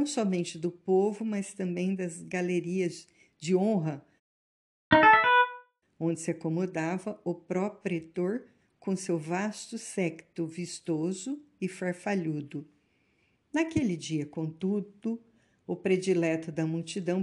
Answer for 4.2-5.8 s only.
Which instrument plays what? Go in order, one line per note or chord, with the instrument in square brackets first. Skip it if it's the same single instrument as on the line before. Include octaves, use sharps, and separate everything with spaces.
[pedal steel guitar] D#4
A4
E5
B4